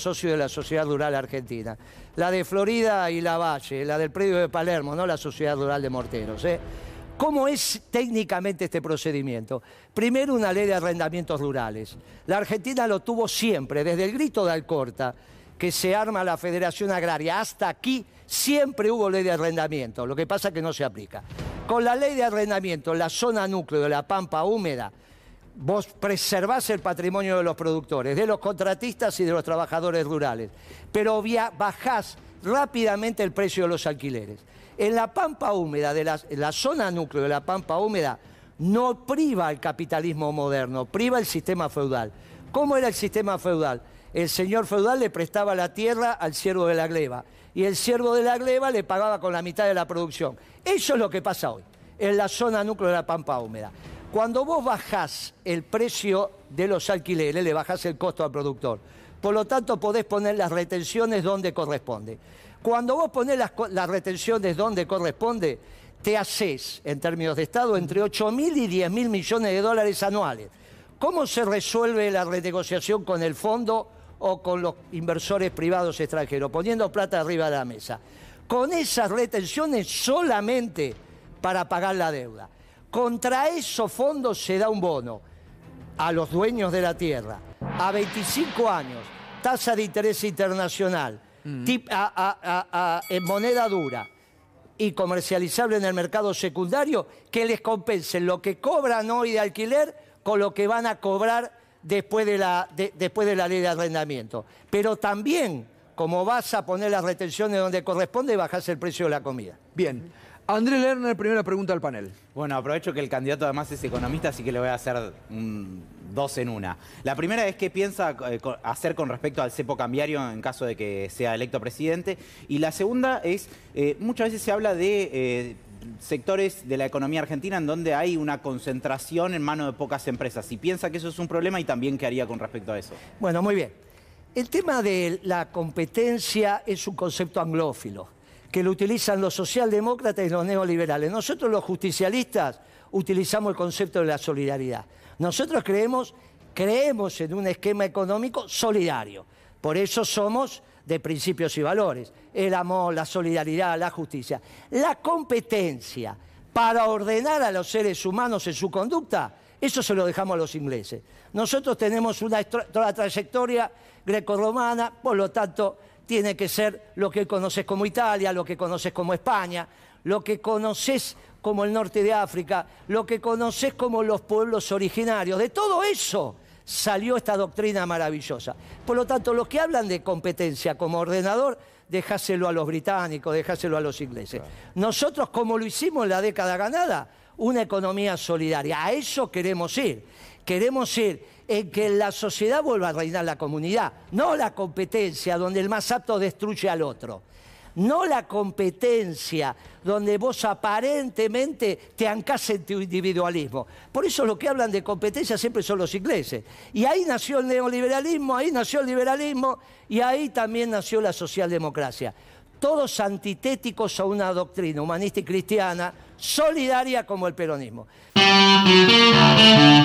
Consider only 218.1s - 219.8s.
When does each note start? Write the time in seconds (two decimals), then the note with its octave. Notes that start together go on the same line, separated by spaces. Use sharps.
218.16 G3
218.66 F#3
218.88 A#3
219.12 D2
219.37 A3
219.56 D3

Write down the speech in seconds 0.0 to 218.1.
socios de la Sociedad Rural Argentina. La de Florida y la Valle, la del predio de Palermo, no la Sociedad Rural de Morteros. ¿eh? ¿Cómo es técnicamente este procedimiento? Primero, una ley de arrendamientos rurales. La Argentina lo tuvo siempre, desde el grito de Alcorta, que se arma la Federación Agraria, hasta aquí siempre hubo ley de arrendamiento, lo que pasa es que no se aplica. Con la ley de arrendamiento en la zona núcleo de la Pampa Húmeda, vos preservás el patrimonio de los productores, de los contratistas y de los trabajadores rurales, pero bajás rápidamente el precio de los alquileres. En la pampa húmeda, de la, zona núcleo de la pampa húmeda, no priva el capitalismo moderno, priva el sistema feudal. ¿Cómo era el sistema feudal? El señor feudal le prestaba la tierra al siervo de la gleba y el siervo de la gleba le pagaba con la mitad de la producción. Eso es lo que pasa hoy, en la zona núcleo de la pampa húmeda. Cuando vos bajás el precio de los alquileres, le bajás el costo al productor. Por lo tanto, podés poner las retenciones donde corresponde. Cuando vos ponés las, retenciones donde corresponde, te haces, en términos de Estado, entre 8 mil y 10 mil millones de dólares anuales. ¿Cómo se resuelve la renegociación con el fondo o con los inversores privados extranjeros? Poniendo plata arriba de la mesa. Con esas retenciones solamente para pagar la deuda. Contra esos fondos se da un bono. a los dueños de la tierra a 25 años, tasa de interés internacional, en moneda dura y comercializable en el mercado secundario, que les compensen lo que cobran hoy de alquiler con lo que van a cobrar después de la, después de la ley de arrendamiento. Pero también, como vas a poner las retenciones donde corresponde, bajas el precio de la comida. Bien. Andrés Lerner, primera pregunta al panel. Bueno, aprovecho que el candidato además es economista, así que le voy a hacer dos en una. La primera es qué piensa eh, hacer con respecto al cepo cambiario en caso de que sea electo presidente. Y la segunda es, eh, muchas veces se habla de eh, sectores de la economía argentina en donde hay una concentración en manos de pocas empresas. Si piensa que eso es un problema y también qué haría con respecto a eso. Bueno, muy bien. El tema de la competencia es un concepto anglófilo que lo utilizan los socialdemócratas y los neoliberales. Nosotros los justicialistas utilizamos el concepto de la solidaridad. Nosotros creemos, creemos en un esquema económico solidario. Por eso somos de principios y valores. El amor, la solidaridad, la justicia. La competencia para ordenar a los seres humanos en su conducta, eso se lo dejamos a los ingleses. Nosotros tenemos una trayectoria grecorromana, por lo tanto tiene que ser lo que conoces como Italia, lo que conoces como España, lo que conoces como el norte de África, lo que conoces como los pueblos originarios. De todo eso salió esta doctrina maravillosa. Por lo tanto, los que hablan de competencia como ordenador, dejáselo a los británicos, dejáselo a los ingleses. Nosotros, como lo hicimos en la década ganada, una economía solidaria. A eso queremos ir. Queremos ir en que la sociedad vuelva a reinar la comunidad, no la competencia donde el más apto destruye al otro. No la competencia donde vos aparentemente te ancás en tu individualismo. Por eso lo que hablan de competencia siempre son los ingleses. Y ahí nació el neoliberalismo, ahí nació el liberalismo y ahí también nació la socialdemocracia. Todos antitéticos a una doctrina humanista y cristiana solidaria como el peronismo.